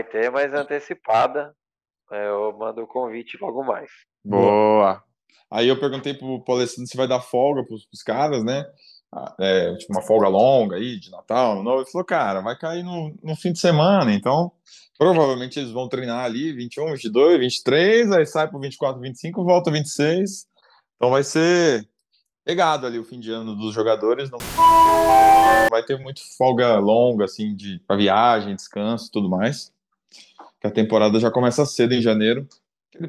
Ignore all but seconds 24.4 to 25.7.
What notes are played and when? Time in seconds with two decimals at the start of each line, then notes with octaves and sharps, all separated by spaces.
24.58 E4 B5
24.85 G#4 G#5
25.08 C5 G5
25.22 C5 A#5
25.42 F#3 A#3 D5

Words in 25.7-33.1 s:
vai ter muito folga longa, assim, de pra viagem, descanso tudo mais. Que a temporada já começa cedo em janeiro. Aquele